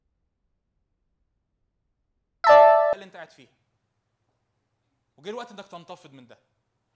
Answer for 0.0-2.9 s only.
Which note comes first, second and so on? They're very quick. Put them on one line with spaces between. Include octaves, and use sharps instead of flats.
E5 A5 D5